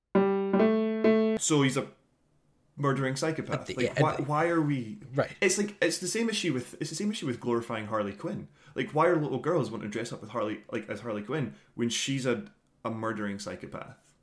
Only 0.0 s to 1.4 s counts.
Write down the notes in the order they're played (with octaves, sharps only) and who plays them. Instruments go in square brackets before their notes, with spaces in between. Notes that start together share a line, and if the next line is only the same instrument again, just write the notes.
[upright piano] G3
G3
A3
A3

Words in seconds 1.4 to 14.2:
So he's a murdering psychopath. the- like yeah, why, why are we Right. It's like it's the same issue with it's the same issue with glorifying Harley Quinn. Like why are little girls want to dress up with Harley like as Harley Quinn when she's a a murdering psychopath?